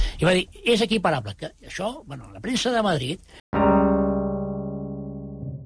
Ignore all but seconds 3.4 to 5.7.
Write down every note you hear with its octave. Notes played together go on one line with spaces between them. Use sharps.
C#2 C#3 G3 A#5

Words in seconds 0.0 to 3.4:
i va dir, és equiparable. Que això, bueno, la premsa de Madrid,